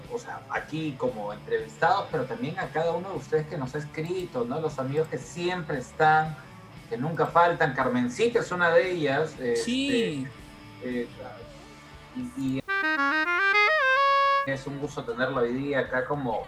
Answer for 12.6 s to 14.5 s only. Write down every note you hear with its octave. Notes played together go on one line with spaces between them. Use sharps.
G4
D#4
C#4
D#4
F4
G4
G#4
D#5
C5
C#5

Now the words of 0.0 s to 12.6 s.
o sea, aquí como entrevistados, pero también a cada uno de ustedes que nos ha escrito, ¿no? Los amigos que siempre están, que nunca faltan. Carmencita es una de ellas. este, Sí, eh, y-